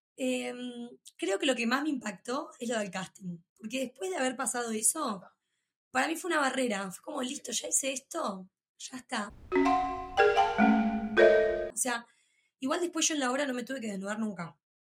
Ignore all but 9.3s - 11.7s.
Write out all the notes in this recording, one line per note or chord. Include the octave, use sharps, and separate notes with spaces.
C#4 F#4
F5 F#5 C6
G#4 A#4 D5 G5
F5 G5 A5
G#3 A3 C#4
F4 A4 A#4 C#5 D#5 E5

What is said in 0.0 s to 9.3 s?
Eh, creo que lo que más me impactó es lo del casting. Porque después de haber pasado eso, para mí fue una barrera. Fue como, listo, ya hice esto, ya está.